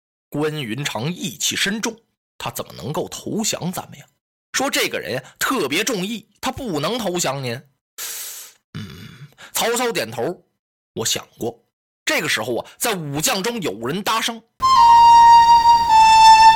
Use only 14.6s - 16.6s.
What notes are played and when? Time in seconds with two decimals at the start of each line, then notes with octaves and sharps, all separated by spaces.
14.62 C6
14.76 A#5
15.88 A5